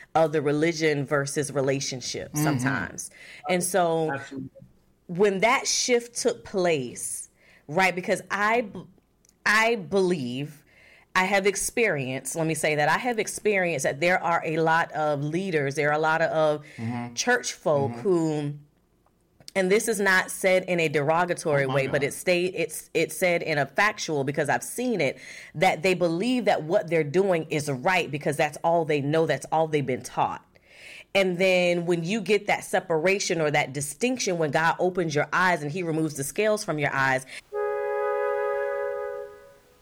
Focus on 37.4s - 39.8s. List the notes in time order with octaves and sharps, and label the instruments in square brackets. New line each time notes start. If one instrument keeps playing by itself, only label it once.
[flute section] G#4 B4 C#5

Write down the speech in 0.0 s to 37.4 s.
of the religion versus relationship sometimes, and so Absolutely. when that shift took place, right? Because I, I believe, I have experienced. Let me say that I have experienced that there are a lot of leaders, there are a lot of mm-hmm. church folk mm-hmm. who. And this is not said in a derogatory Oh way, but God. it's state it's it's said in a factual because I've seen it that they believe that what they're doing is right because that's all they know, that's all they've been taught. And then when you get that separation or that distinction, when God opens your eyes and He removes the scales from your eyes,